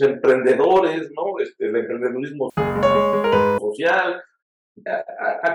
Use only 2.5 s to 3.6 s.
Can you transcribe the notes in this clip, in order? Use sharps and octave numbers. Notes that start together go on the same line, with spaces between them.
F#1 G#4
G#3
C#5
G#3
G#3
A#4
G#2 B4